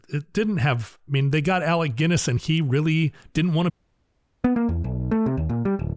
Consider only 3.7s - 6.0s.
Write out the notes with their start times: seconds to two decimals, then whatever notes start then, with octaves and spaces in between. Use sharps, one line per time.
4.44 B3
4.56 A#3
4.69 E2
4.84 B1
5.11 A3
5.26 C3
5.37 D#2
5.49 A#2
5.65 G3
5.79 D1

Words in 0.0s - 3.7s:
it didn't have, I mean, they got Alec Guinness and he really didn't want to